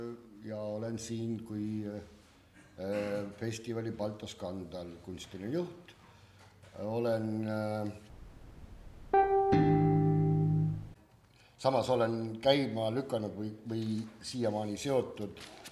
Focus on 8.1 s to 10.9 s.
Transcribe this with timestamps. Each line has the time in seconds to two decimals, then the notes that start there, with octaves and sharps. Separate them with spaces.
9.13 G4 G5
9.52 G#1 E3 D4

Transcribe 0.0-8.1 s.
ja olen siin kui festivali Balto Skandal kunstiline juht. olen,